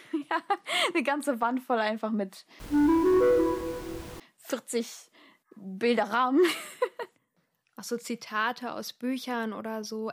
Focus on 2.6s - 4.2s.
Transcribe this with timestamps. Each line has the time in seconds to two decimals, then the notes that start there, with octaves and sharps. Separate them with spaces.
2.71 D4
2.88 E4
3.05 F#4
3.21 B4
3.38 E4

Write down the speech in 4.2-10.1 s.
40 Bilderrahmen. Auch so Zitate aus Büchern oder so.